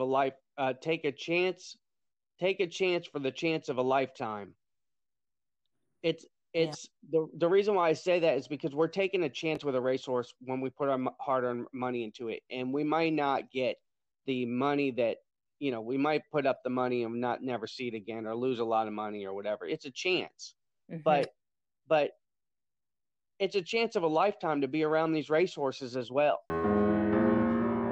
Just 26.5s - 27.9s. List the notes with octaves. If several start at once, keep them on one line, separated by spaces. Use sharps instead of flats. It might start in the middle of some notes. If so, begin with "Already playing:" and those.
Already playing: E2
G#2
E3
A#1
A#2
G3